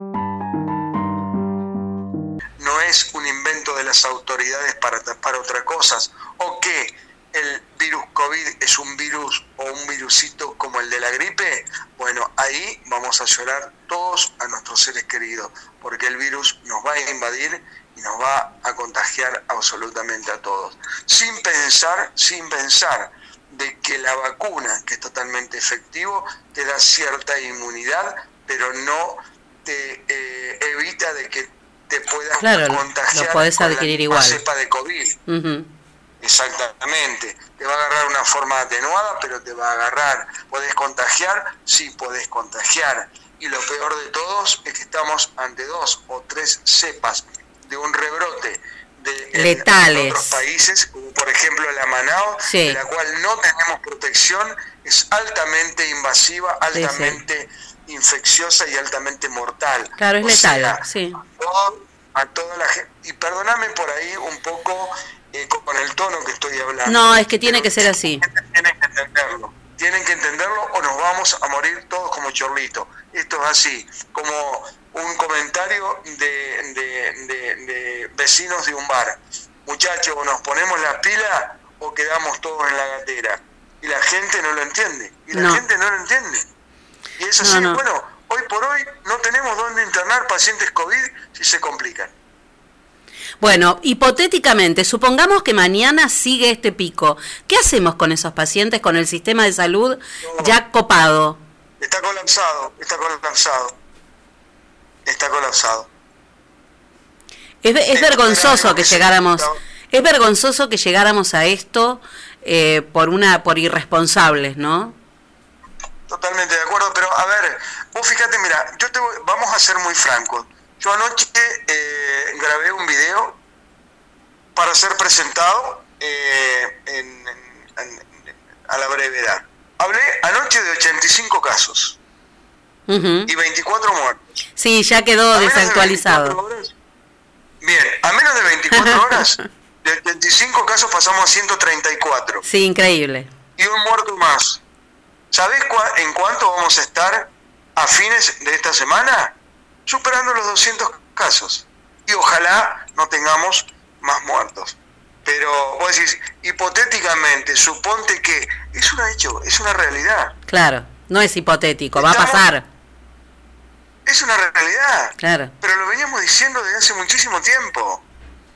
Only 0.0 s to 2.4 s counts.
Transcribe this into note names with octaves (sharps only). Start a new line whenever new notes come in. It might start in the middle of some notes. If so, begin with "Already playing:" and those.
Already playing: G3
G2 A5 B5
G#5 A#5
D#3
A5 B5
G2 A#5 C6
G3
G2
D#3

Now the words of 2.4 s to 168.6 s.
no es un invento de las autoridades para tapar otras cosas o que el virus COVID es un virus o un virusito como el de la gripe, bueno, ahí vamos a llorar todos a nuestros seres queridos, porque el virus nos va a invadir y nos va a contagiar absolutamente a todos. Sin pensar, sin pensar de que la vacuna, que es totalmente efectivo, te da cierta inmunidad, pero no te eh, evita de que te puedas Claro, contagiar lo podés con la adquirir misma igual. cepa de COVID. Exactamente. Te va a agarrar una forma atenuada, pero te va a agarrar. ¿Podés contagiar? Sí, podés contagiar. Y lo peor de todos es que estamos ante dos o tres cepas de un rebrote de en- Letales. en otros países, como por ejemplo la Manao, Sí. de la cual no tenemos protección, es altamente invasiva, Sí, sí. Infecciosa y altamente mortal. Claro, es O letal, sea, sí. todo- a toda la gente. Y perdóname por ahí un poco eh, con el tono que estoy hablando. No, es que tiene que ser así. Tienen que entenderlo. Tienen que entenderlo o nos vamos a morir todos como chorlitos. esto es así, como un comentario de, de- de- de vecinos de un bar. Muchachos, o nos ponemos la pila o quedamos todos en la gatera. Y la gente no lo entiende. Y la No. gente no lo entiende. Y es así, no. bueno, hoy por hoy no tenemos dónde internar pacientes COVID si se complican. Bueno, hipotéticamente, supongamos que mañana sigue este pico. ¿Qué hacemos con esos pacientes, con el sistema de salud ya copado? Está colapsado, está colapsado. Está colapsado. Es, es vergonzoso que llegáramos, es vergonzoso que llegáramos a esto eh, por una, por irresponsables, ¿no? Totalmente de acuerdo, pero a ver, vos fíjate, mira, yo te voy- vamos a ser muy francos. Yo anoche eh, grabé un video para ser presentado eh, en- en- en- a la brevedad. Hablé anoche de 85 casos Ujú. y 24 muertos. Sí, ya quedó desactualizado. Bien, a menos de 24 horas, de 85 casos pasamos a 134 Sí, increíble. y un muerto más. ¿Sabés cua- en cuánto vamos a estar a fines de esta semana? Superando los 200 casos. Y ojalá no tengamos más muertos. Pero vos decís, hipotéticamente, suponte que es un hecho, es una realidad. Claro, no es hipotético, va a pasar. Es una realidad. Claro. Pero lo veníamos diciendo desde hace muchísimo tiempo.